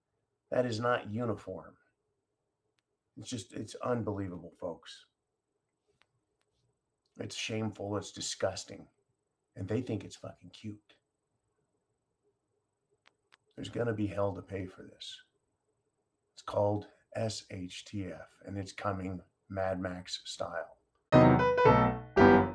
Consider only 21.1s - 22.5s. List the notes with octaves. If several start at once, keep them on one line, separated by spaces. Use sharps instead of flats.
E2 C3 D#3 F#3 B3 D#5
B4
B4
B1 B2 A3 A4
G1 F#2 E3 B3 G4